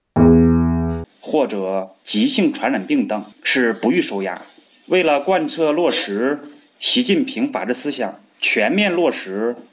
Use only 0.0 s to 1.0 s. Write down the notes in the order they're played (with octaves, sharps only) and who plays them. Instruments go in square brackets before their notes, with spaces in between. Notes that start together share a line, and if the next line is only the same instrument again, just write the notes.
[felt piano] E2